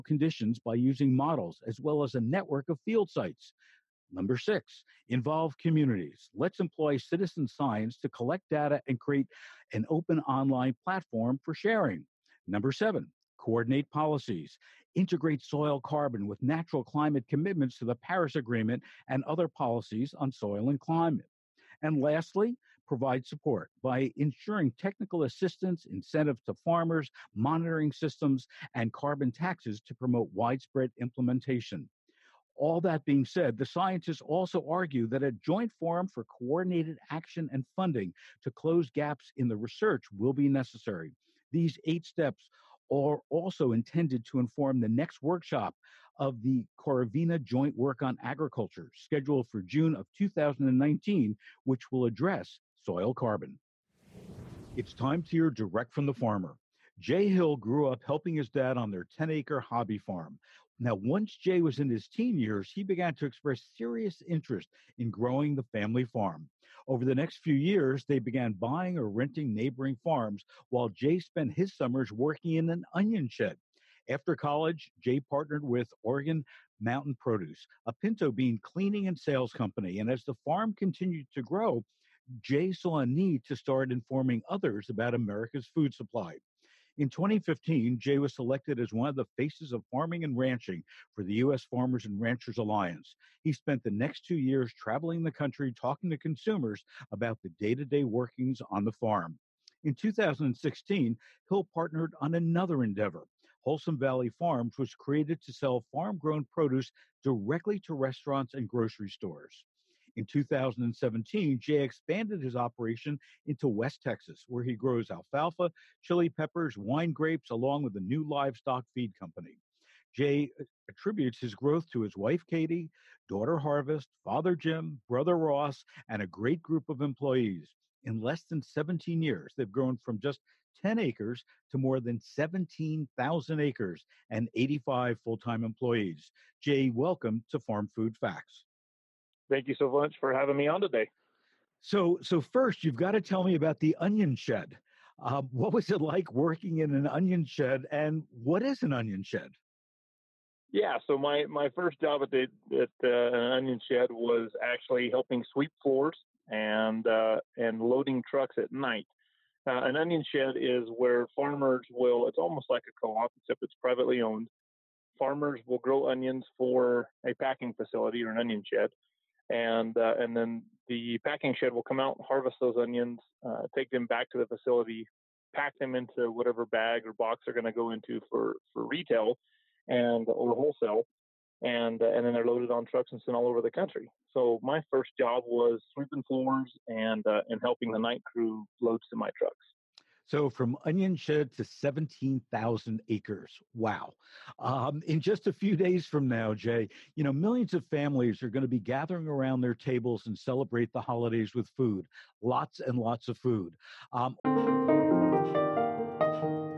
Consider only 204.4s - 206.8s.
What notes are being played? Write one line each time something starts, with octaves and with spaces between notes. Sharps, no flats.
D3 C4
A#3
A#3 C4
D3 D#4
D#4
F3 C4
D#4
D#3 G4
D#3 D5
A#3 F5
A#3
D#3 D#5
D#3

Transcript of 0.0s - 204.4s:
conditions by using models as well as a network of field sites. Number six, involve communities. Let's employ citizen science to collect data and create an open online platform for sharing. Number seven, coordinate policies, integrate soil carbon with natural climate commitments to the Paris Agreement and other policies on soil and climate. And lastly, provide support by ensuring technical assistance, incentives to farmers, monitoring systems, and carbon taxes to promote widespread implementation. All that being said, the scientists also argue that a joint forum for coordinated action and funding to close gaps in the research will be necessary. These eight steps are also intended to inform the next workshop of the Koronivia Joint Work on Agriculture, scheduled for June of 2019, which will address soil carbon. It's time to hear direct from the farmer. Jay Hill grew up helping his dad on their 10 acre hobby farm. Now, once Jay was in his teen years, he began to express serious interest in growing the family farm. Over the next few years, they began buying or renting neighboring farms while Jay spent his summers working in an onion shed. After college, Jay partnered with Organ Mountain Produce, a pinto bean cleaning and sales company. And as the farm continued to grow, Jay saw a need to start informing others about America's food supply. In 2015, Jay was selected as one of the faces of farming and ranching for the U.S. Farmers and Ranchers Alliance. He spent the next two years traveling the country talking to consumers about the day to day workings on the farm. In 2016, Hill partnered on another endeavor. Wholesome Valley Farms was created to sell farm grown produce directly to restaurants and grocery stores. In 2017, Jay expanded his operation into West Texas, where he grows alfalfa, chili peppers, wine grapes, along with a new livestock feed company. Jay uh, attributes his growth to his wife Katie, daughter Harvest, father Jim, brother Ross, and a great group of employees. In less than 17 years, they've grown from just 10 acres to more than 17,000 acres and 85 full time employees. Jay, welcome to Farm Food Facts thank you so much for having me on today. So, so first, you've got to tell me about the onion shed. Uh, what was it like working in an onion shed, and what is an onion shed? Yeah, so my my first job at the at uh, an onion shed was actually helping sweep floors and uh, and loading trucks at night. Uh, an onion shed is where farmers will. It's almost like a co-op, except it's privately owned. Farmers will grow onions for a packing facility or an onion shed, and uh, and then the packing shed will come out, and harvest those onions, uh, take them back to the facility, pack them into whatever bag or box they're going to go into for for retail and or wholesale, and uh, and then they're loaded on trucks and sent all over the country. So my first job was sweeping floors and uh, and helping the night crew load semi trucks. So from onion shed to 17,000 acres. Wow. Um, in just a few days from now, Jay, you know, millions of families are going to be gathering around their tables and celebrate the holidays with food. Lots and lots of food. Um,